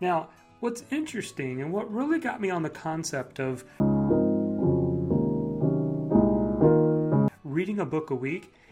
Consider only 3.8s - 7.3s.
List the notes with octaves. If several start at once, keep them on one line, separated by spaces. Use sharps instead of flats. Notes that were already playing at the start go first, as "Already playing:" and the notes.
Already playing: C#2 C#3 G#3 D#4
G#2 F3 C4 D#4 A#4
F2 C#3 F#3 C4
C#2 C3 D#3 A#3 C#4
C3 D#3 F#3 C#4 F#4
C2 A#2 G#3 D#4
D#3 A#3 F4 A#4
C#3 G#3